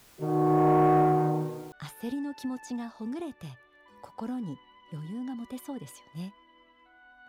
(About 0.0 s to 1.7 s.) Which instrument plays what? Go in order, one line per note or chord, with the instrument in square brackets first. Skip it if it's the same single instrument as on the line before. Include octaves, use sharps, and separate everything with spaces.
[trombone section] B2 D3 D#3 [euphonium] F#4